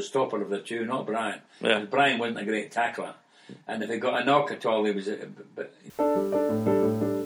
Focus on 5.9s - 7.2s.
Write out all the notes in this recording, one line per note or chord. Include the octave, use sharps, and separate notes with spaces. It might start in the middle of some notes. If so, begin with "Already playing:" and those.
D4 A4 D5
G3
D4 A4 D5
A2
G3 D4 A4
A2
G3 D4 A4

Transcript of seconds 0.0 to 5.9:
stopper of the two, not Brian. Yeah. Brian wasn't a great tackler, and if he got a knock at all, he was a bit, you